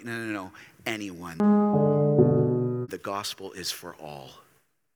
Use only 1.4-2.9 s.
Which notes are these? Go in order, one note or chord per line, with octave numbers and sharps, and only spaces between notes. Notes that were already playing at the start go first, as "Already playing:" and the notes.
Already playing: G#3
D3
B2